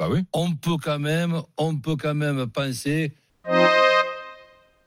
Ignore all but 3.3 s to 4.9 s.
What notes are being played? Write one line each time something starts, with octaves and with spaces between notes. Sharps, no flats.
F3 C4 D#4 C5 D#5